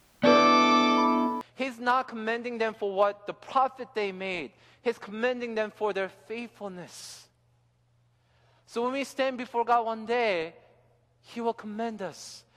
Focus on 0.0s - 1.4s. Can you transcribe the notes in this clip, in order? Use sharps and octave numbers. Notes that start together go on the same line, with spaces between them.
B3 D4 E4 A4 B4 D5 D6
B5